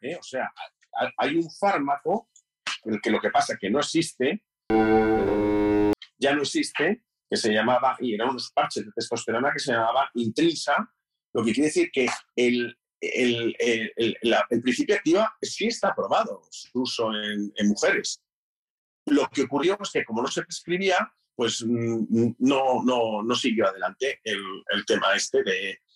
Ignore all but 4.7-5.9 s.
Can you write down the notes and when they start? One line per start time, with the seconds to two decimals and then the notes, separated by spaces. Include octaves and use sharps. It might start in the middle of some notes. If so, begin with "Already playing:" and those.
Already playing: A2
5.17 G2
5.26 G#2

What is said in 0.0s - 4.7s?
¿eh? O sea, hay un fármaco, el que lo que pasa que no existe,